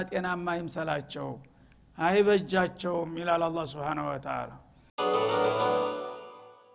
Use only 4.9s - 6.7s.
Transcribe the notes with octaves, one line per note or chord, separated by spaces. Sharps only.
F#3 B3 D4 G#4
A2 A4
F#3 B3 D4 A#4
A2 E4
F#3 B3 D4